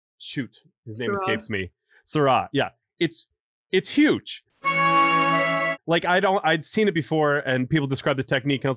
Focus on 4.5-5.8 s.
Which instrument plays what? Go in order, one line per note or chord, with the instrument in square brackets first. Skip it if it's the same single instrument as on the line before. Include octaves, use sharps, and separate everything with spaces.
[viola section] E3 C#4 C#5 [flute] C#6
[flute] E5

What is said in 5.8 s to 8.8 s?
Like I don't, I'd seen it before, and people described the technique, and I was